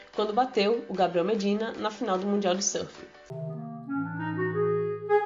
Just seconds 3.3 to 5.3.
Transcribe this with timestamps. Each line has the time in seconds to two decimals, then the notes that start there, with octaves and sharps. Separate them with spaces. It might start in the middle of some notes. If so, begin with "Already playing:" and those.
Already playing: C3 D#3
3.47 B3
3.55 A#3
3.87 A2 E3 C#4
4.03 D4
4.19 D#4
4.35 F#4
4.52 G#4
5.09 G#4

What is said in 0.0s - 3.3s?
quando bateu o Gabriel Medina na final do Mundial de Surf.